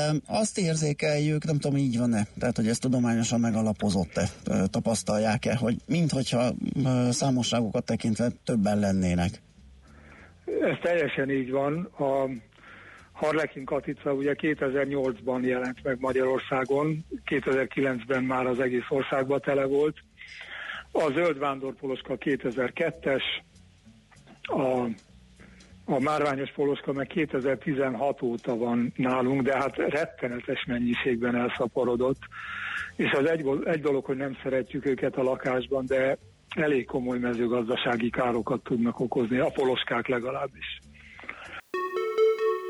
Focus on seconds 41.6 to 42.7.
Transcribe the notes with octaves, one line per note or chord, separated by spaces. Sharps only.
F#4
A4
A4
F#4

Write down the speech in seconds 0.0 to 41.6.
azt érzékeljük, nem tudom, így van-e, tehát hogy ez tudományosan megalapozott-e, tapasztalják-e, hogy minthogyha számosságokat tekintve többen lennének? Ez teljesen így van. A Harlekin Katica ugye 2008-ban jelent meg Magyarországon, 2009-ben már az egész országban tele volt. A Zöld Vándorpoloska 2002-es, a, a Márványos Poloska meg 2016 óta van nálunk, de hát rettenetes mennyiségben elszaporodott. És az egy, egy dolog, hogy nem szeretjük őket a lakásban, de elég komoly mezőgazdasági károkat tudnak okozni, a poloskák legalábbis.